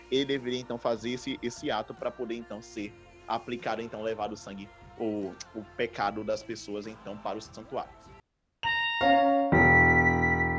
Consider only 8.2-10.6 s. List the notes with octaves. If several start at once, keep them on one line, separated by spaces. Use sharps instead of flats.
A#5 F7
C#4 F5
E1 B6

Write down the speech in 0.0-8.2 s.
ele deveria então fazer esse, esse ato para poder então ser aplicado, então levar o sangue, o, o pecado das pessoas então para o santuário.